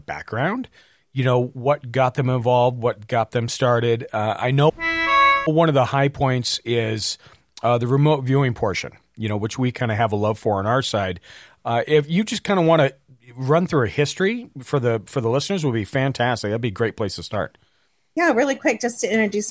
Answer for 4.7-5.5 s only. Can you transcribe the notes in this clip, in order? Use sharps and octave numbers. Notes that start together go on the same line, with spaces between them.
E4
C#5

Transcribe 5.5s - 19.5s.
one of the high points is uh, the remote viewing portion. You know, which we kind of have a love for on our side. Uh, if you just kind of want to run through a history for the for the listeners, would be fantastic. That'd be a great place to start. Yeah, really quick, just to introduce